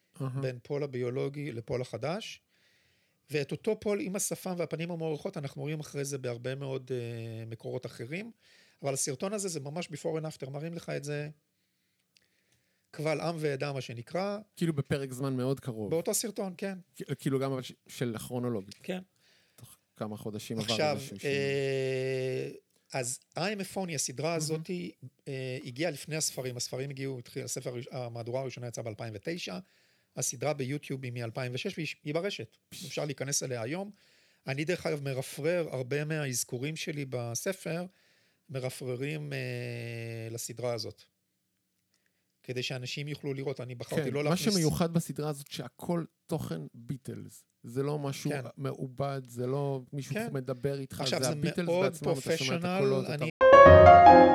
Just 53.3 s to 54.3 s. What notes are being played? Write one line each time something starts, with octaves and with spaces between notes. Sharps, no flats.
C5
C#5
F#2 D#5
F5
F3 C4 D#4 G#5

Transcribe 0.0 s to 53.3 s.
אהה. בין פול הביולוגי לפול החדש, ואת אותו פול עם השפם והפנים המוערכות אנחנו רואים אחרי זה בהרבה מאוד uh, מקורות אחרים, אבל הסרטון הזה זה ממש before and after, מראים לך את זה קבל עם ועדה, מה שנקרא, כאילו בפרק זמן מאוד קרוב. באותו סרטון, כן. כאילו גם של הכרונולוגית. כן. תוך כמה חודשים עבר עכשיו, שינוי. אה, אז I'm a phony, הסדרה הזאת אה, הגיעה לפני הספרים, הספרים הגיעו, התחיל, הספר, המהדורה הראשונה יצאה ב-2009, הסדרה ביוטיוב היא מ-2006 והיא ברשת, אפשר להיכנס אליה היום. אני דרך אגב מרפרר הרבה מהאזכורים שלי בספר, מרפררים אה, לסדרה הזאת. כדי שאנשים יוכלו לראות, אני בחרתי כן, לא מה להכניס... שמיוחד בסדרה הזאת שהכל תוכן ביטלס. זה לא משהו כן. מעובד, זה לא מישהו כן. מדבר איתך, עכשיו זה זה הביטלס מאוד בעצמם, אתה שומע את professional, הקולות, אתה אני